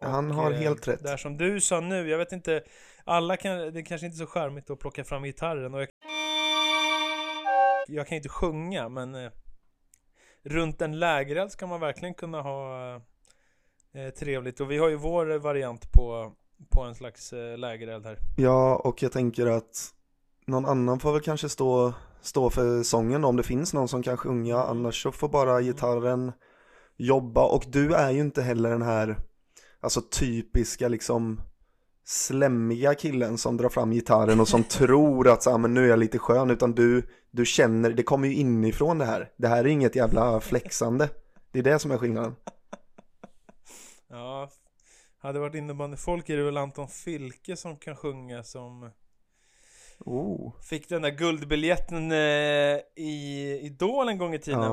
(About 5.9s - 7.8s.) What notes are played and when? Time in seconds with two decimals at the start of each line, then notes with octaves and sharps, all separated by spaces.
6.07 D#4 D6
7.46 C#5 G5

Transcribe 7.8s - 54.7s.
jag kan inte sjunga men eh, runt en lägereld ska man verkligen kunna ha eh, trevligt. Och vi har ju vår variant på, på en slags eh, lägereld här. Ja, och jag tänker att någon annan får väl kanske stå, stå för sången om det finns någon som kan sjunga. Annars så får bara gitarren jobba. Och du är ju inte heller den här, alltså typiska liksom slämmiga killen som drar fram gitarren och som tror att så, ah, men nu är jag lite skön. Utan du, du känner, det kommer ju inifrån det här. Det här är inget jävla flexande. Det är det som är skillnaden. Ja, hade varit innebandyfolk är det väl Anton Filke som kan sjunga som Oh. fick den där guldbiljetten eh, i Idol en gång i tiden Ja.